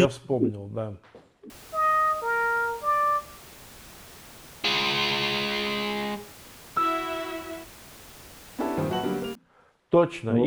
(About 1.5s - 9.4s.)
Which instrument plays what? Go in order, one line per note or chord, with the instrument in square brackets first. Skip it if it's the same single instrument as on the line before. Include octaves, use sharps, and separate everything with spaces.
[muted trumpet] D#5
A#4
D5
[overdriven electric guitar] G#3 F4
[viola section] E4 F#4 E5 [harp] E6
[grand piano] B3 C#4 D4 E4 G4 A4
G2 A#2 D#3 F3 C4
A#1 F#3 F#4 B4 A5 F#7
D3 F#3 G3 A#3 B3
G3 A#3 F7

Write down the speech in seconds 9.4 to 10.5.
Точно, вот.